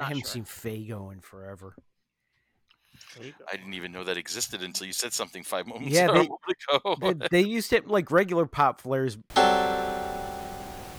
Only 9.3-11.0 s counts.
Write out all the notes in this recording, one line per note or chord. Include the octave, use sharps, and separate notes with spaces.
F#3 G3 C4 A4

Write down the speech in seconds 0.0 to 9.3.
I haven't sure. seen Faygo in forever. There you go. I didn't even know that existed until you said something five moments Yeah, they- ago. they, they used it like regular pop flares